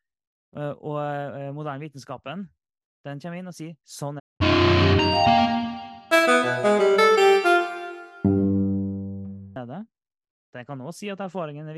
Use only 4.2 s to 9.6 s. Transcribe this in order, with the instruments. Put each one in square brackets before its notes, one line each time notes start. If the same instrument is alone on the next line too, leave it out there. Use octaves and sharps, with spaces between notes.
[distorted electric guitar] F#2 D#4 [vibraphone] C#4 F4
[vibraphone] G4
[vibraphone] D#5 [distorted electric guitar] A#5
[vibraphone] F5 G5
[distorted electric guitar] A#3
[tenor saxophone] E4
B3
B2
G#3
G3
A4
G4
F4
[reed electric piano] G2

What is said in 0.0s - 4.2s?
Eh, og eh, moderne vitenskapen den kommer inn og sier sånn